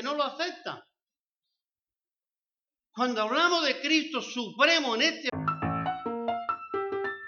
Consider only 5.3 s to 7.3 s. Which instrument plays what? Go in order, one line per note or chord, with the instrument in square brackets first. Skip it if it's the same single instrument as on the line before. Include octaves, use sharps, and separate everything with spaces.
[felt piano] G#1
E6
A1
F#5
A#3
F5
E6
G4
G4
A6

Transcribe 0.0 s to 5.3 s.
no lo aceptan. Cuando hablamos de Cristo supremo en este